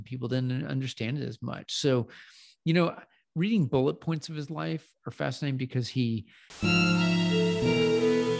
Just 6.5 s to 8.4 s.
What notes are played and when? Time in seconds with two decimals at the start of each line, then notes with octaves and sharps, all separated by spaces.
6.62 G#2 F3 E6 F6
6.98 E5 A#5
7.30 A4
7.62 B2 E3 A#4 A#5
7.98 B3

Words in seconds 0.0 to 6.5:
people didn't understand it as much. So, you know, reading bullet points of his life are fascinating because he,